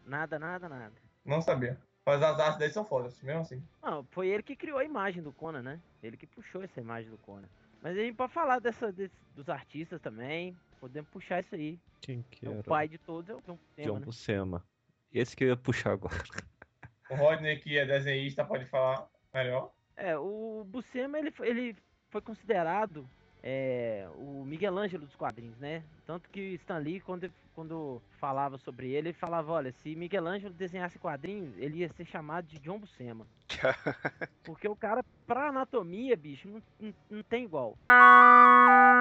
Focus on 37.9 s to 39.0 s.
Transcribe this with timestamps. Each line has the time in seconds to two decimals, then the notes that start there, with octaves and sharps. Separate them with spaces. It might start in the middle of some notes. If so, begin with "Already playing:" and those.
Already playing: B3
38.00 C#6
38.22 D6
38.45 C#6
38.68 G5